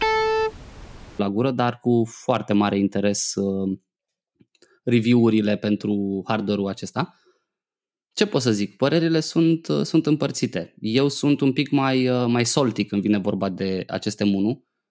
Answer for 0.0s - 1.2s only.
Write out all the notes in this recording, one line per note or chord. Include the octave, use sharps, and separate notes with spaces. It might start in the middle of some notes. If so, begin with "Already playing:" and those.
A4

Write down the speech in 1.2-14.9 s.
la gură, dar cu foarte mare interes review-urile pentru hardware-ul acesta. Ce pot să zic? Părerile sunt, sunt împărțite. Eu sunt un pic mai, mai salty când vine vorba de aceste munu